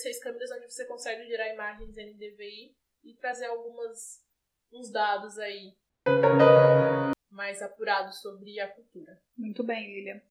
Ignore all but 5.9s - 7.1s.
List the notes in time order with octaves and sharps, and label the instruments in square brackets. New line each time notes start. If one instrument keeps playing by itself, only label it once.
[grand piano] C#3 [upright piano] B4
[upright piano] A#4 C#5
[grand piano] C#3
[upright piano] B4 D#5
[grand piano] C#3
C#3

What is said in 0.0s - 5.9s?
seis câmeras onde você consegue gerar imagens NDVI e trazer algumas uns dados aí